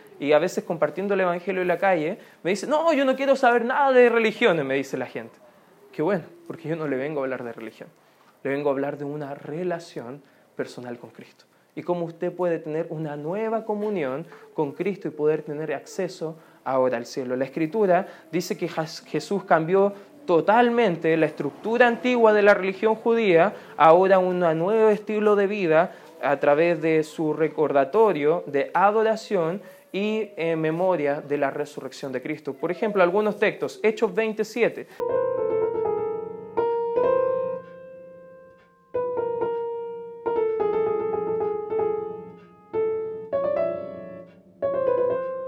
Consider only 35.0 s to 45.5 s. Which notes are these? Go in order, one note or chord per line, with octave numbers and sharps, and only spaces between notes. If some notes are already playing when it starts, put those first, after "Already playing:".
Already playing: A#4 B4
C5
B4
A4
A4
A#4
A4
G#4
A4
A#4
B4
C5
B4
A#4
A#4
A#4
A4
G#4
A4
G#4
A4
G#4
A4
G#4
A4
G#4
A4
C#5
D5
E5
C#5
C5
B4
B4
C5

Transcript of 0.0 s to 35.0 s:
y a veces compartiendo el Evangelio en la calle, me dice, no, yo no quiero saber nada de religiones, me dice la gente. Qué bueno, porque yo no le vengo a hablar de religión, le vengo a hablar de una relación personal con Cristo y cómo usted puede tener una nueva comunión con Cristo y poder tener acceso ahora al cielo. La escritura dice que Jesús cambió totalmente la estructura antigua de la religión judía, ahora un nuevo estilo de vida a través de su recordatorio de adoración y en memoria de la resurrección de Cristo. Por ejemplo, algunos textos, Hechos 27.